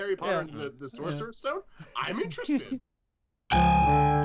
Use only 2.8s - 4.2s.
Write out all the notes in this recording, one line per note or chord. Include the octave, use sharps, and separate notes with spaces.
C#2 F3 G5 G#5
D3